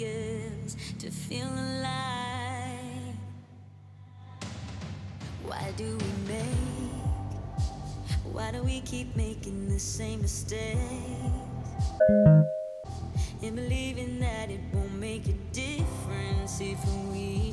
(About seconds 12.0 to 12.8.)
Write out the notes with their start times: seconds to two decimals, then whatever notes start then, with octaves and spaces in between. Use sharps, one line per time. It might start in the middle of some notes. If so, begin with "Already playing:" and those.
Already playing: C5 D#5
12.09 G#3
12.26 D#3